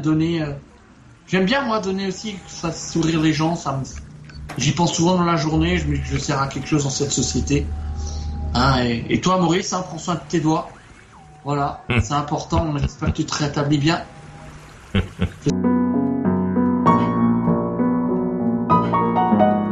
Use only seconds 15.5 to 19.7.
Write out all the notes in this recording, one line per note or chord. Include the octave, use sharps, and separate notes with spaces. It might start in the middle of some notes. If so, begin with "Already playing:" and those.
Already playing: F#2 B3
B3
C#3
F#2
B3
A#1 A#5 C#6
A#2
A#1
B3
F#3
A#2
A#1 B5 D#6
A#5 C#6
A#3
F#5 A#5
G#2
D#5 F#5